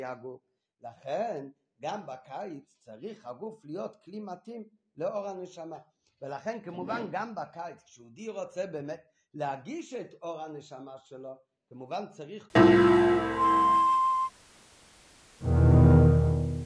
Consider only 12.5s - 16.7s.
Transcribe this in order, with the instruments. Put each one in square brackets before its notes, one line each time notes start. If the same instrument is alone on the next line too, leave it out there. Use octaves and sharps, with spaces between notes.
[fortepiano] C2 A2 [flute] F4
[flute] C6
[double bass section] E2 B2 D#3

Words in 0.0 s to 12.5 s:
הגוף. לכן, גם בקיץ צריך הגוף להיות כלי מתאים לאור הנשמה. ולכן כמובן גם בקיץ, כשיהודי רוצה באמת להגיש את אור הנשמה שלו, כמובן צריך